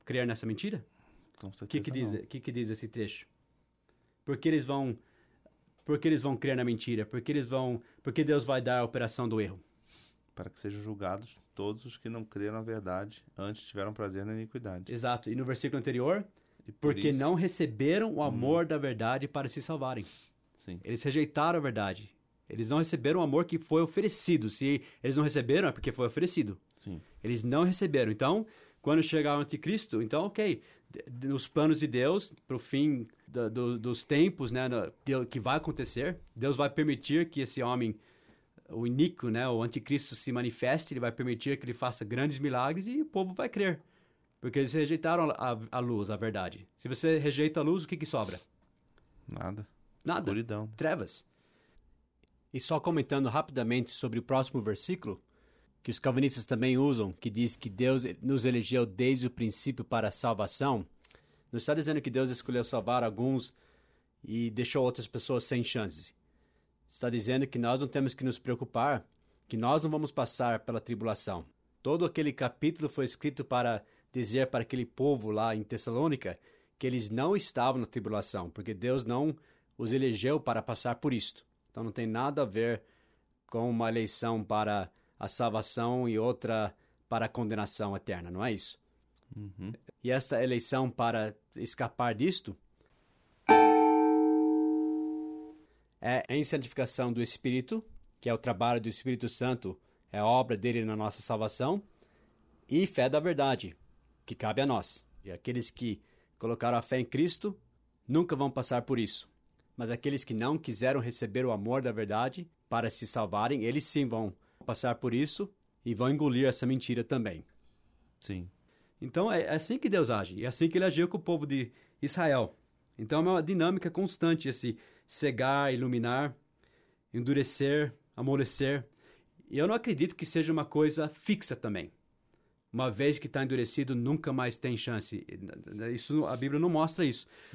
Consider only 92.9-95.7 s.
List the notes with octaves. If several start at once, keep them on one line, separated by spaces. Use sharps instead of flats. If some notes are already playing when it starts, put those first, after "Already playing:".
D#4 A4 F#5 G5 A5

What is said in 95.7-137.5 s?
é em santificação do Espírito, que é o trabalho do Espírito Santo, é a obra dele na nossa salvação, e fé da verdade, que cabe a nós. E aqueles que colocaram a fé em Cristo nunca vão passar por isso. Mas aqueles que não quiseram receber o amor da verdade para se salvarem, eles sim vão passar por isso e vão engolir essa mentira também. Sim. Então é assim que Deus age, é assim que ele agiu com o povo de Israel. Então é uma dinâmica constante esse cegar, iluminar, endurecer, amolecer. E eu não acredito que seja uma coisa fixa também. Uma vez que está endurecido, nunca mais tem chance. Isso a Bíblia não mostra isso.